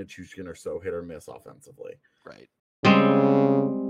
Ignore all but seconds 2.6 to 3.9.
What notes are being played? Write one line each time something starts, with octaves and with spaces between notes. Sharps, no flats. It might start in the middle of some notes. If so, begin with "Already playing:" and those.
C#3 G3 G#3 C4